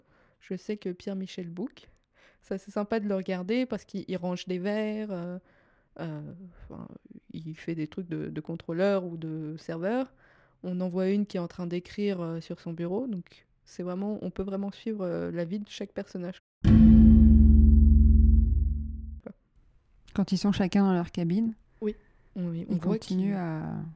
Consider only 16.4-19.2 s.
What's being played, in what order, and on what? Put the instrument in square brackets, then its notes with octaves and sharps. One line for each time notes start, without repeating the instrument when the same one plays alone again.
[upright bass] G#1 D2